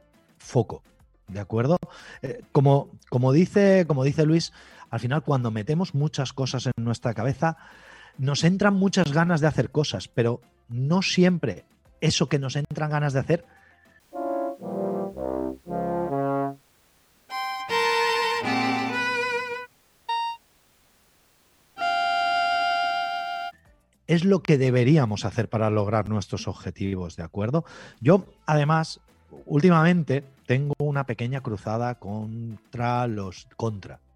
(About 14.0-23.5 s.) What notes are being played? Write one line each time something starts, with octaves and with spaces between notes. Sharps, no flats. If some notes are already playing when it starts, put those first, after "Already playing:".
C#4 D4 E4 F4 C#5
A#2 E3 F3 G3
C2
C#2 F3
C#3
G5 C6
A#4 B4 A5 A#5 C6 G6
A#2 G#3 C4 G4 F#5 A5
B4
A#5
F5 G5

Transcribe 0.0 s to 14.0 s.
foco. ¿De acuerdo? Eh, como, como, dice, como dice Luis, al final cuando metemos muchas cosas en nuestra cabeza, nos entran muchas ganas de hacer cosas, pero no siempre eso que nos entran ganas de hacer